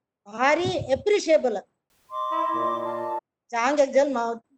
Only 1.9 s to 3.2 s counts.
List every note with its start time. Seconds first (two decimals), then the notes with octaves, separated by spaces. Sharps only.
2.11 D#5 C6 D6
2.31 E4
2.54 A#2
2.84 F4 D#5 A5